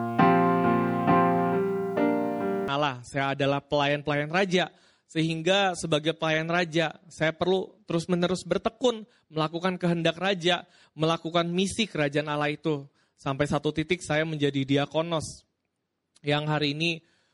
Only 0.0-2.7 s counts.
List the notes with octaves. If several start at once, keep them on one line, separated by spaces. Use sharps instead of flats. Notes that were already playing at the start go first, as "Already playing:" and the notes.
Already playing: A#2
F3 C4 G4
A#2
F3 C4 G4
G3
A#3 D4 A#4
G3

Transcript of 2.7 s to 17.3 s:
Allah. Saya adalah pelayan-pelayan raja. Sehingga sebagai pelayan raja, saya perlu terus-menerus bertekun, melakukan kehendak raja, melakukan misi kerajaan Allah itu. Sampai satu titik saya menjadi diakonos. Yang hari ini